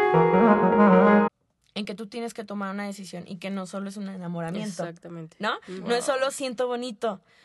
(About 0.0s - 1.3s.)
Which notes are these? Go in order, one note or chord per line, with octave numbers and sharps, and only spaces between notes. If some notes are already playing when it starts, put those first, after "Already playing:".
Already playing: F#4 G#4
E3 A#4
F#3 A#4
A#3
G#3
G#4
F#3
G#3 A#4
F#3 A#4
G#3 G#4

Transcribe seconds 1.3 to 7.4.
en que tú tienes que tomar una decisión y que no solo es un enamoramiento. Exactamente. ¿No? No es solo siento bonito,